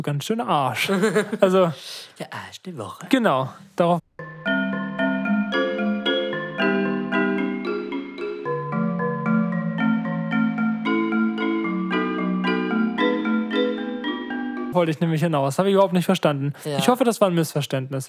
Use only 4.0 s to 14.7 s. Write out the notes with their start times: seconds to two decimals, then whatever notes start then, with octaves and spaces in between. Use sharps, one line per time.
4.19 D#3
4.46 G3 C4
4.73 D#3
4.99 G3 C4
5.25 G#3
5.52 C#4 F4 A4 C5
5.78 G#3
6.06 C#4 F4 A4 C5
6.33 D#3
6.58 G3 B3 D#4 G4
6.86 D#3
7.12 G3 B3 D#4 G4
7.38 C#4
7.65 F4 G#4
7.92 C#4
8.18 F4 G#4
8.45 D3
8.72 F3 A3
8.99 D3
9.26 F3 A3
9.52 E3
9.78 A3 C4
10.05 E3
10.31 A3 C4
10.58 A3
10.85 C#4 E4 A4
11.12 A3
11.38 C#4 E4 A4
11.64 F#3
11.91 B3 D#4 F#4 A4
12.18 F#3
12.44 B3 D#4 F#4 A4
12.71 A3
12.98 C4 D#4 G#4 B4
13.25 A3
13.51 C4 D#4 G#4 B4
13.78 B3
14.04 D4 F4
14.31 B3
14.57 F4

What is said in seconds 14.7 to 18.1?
wollte ich nämlich hinaus. Habe ich überhaupt nicht verstanden. Ja. Ich hoffe, das war ein Missverständnis.